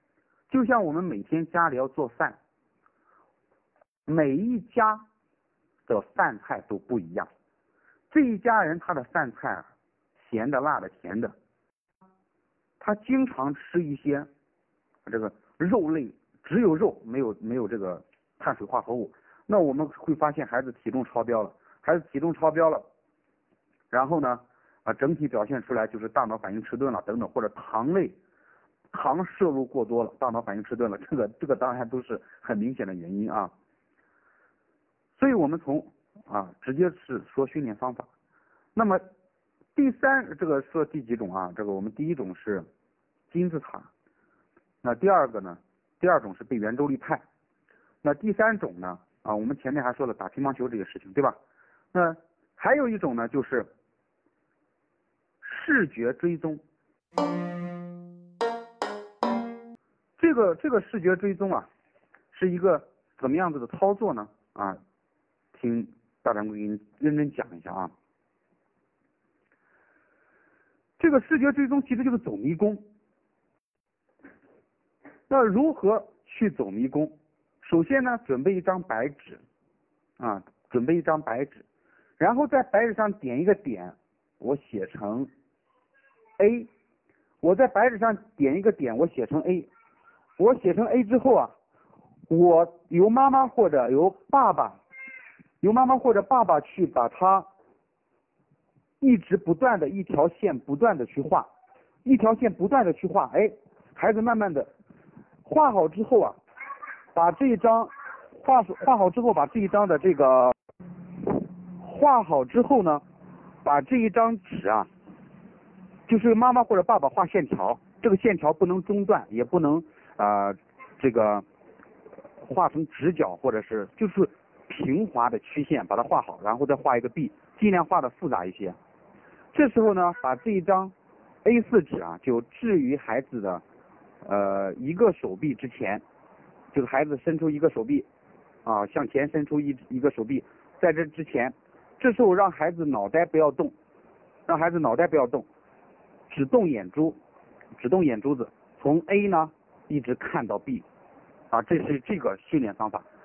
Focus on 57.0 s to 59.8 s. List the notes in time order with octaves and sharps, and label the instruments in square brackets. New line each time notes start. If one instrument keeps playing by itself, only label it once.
[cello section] F3 [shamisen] D4
[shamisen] A#3
G#3
[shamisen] G3 [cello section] A#3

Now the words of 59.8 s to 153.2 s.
这个这个视觉追踪啊，是一个怎么样子的操作呢？啊，听大掌柜给你认真讲一下啊。这个视觉追踪其实就是走迷宫。那如何去走迷宫？首先呢，准备一张白纸啊，准备一张白纸，然后在白纸上点一个点，我写成 A。我在白纸上点一个点，我写成 A。我写成 A 之后啊，我由妈妈或者由爸爸，由妈妈或者爸爸去把它一直不断的一条线不断的去画，一条线不断的去画，哎，孩子慢慢的。画好之后啊，把这一张画画好之后，把这一张的这个画好之后呢，把这一张纸啊，就是妈妈或者爸爸画线条，这个线条不能中断，也不能啊这个画成直角或者是就是 平滑的曲线，把它画好，然后再画一个 B，尽量画的复杂一些。这时候呢，把这一张 A4 纸啊，就置于孩子的。呃，一个手臂之前，就是孩子伸出一个手臂，啊，向前伸出一一个手臂，在这之前，这时候让孩子脑袋不要动，让孩子脑袋不要动，只动眼珠，只动眼珠子，从 A 呢 一直看到 B，啊，这是这个训练方法，